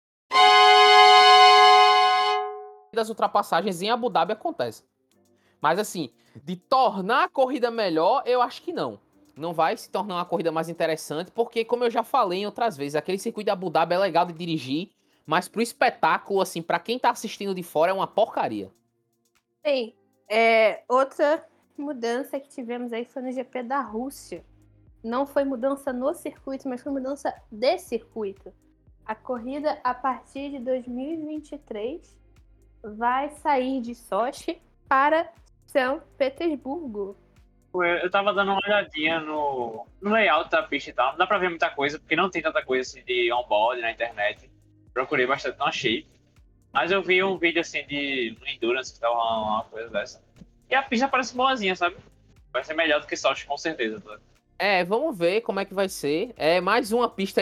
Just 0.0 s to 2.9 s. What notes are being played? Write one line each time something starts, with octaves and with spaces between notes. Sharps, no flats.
G#4 F#5 C6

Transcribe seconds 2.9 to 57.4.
das ultrapassagens em Abu Dhabi acontece. Mas assim, de tornar a corrida melhor, eu acho que não não vai se tornar uma corrida mais interessante, porque, como eu já falei em outras vezes, aquele circuito de Abu Dhabi é legal de dirigir, mas pro espetáculo, assim, para quem tá assistindo de fora, é uma porcaria. Bem, é, outra mudança que tivemos aí foi no GP da Rússia. Não foi mudança no circuito, mas foi mudança de circuito. A corrida, a partir de 2023, vai sair de Sochi para São Petersburgo. Eu tava dando uma olhadinha no, no layout da pista e tal. Não dá pra ver muita coisa, porque não tem tanta coisa assim de on-board na internet. Procurei bastante, não achei. Mas eu vi um vídeo assim de Endurance que tava uma, uma coisa dessa. E a pista parece boazinha, sabe? Vai ser melhor do que Sochi, com certeza. Tá? É, vamos ver como é que vai ser. É mais uma pista